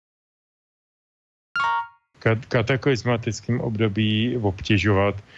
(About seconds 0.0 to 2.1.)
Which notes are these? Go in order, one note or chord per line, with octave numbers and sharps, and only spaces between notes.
A#5 C#6 F6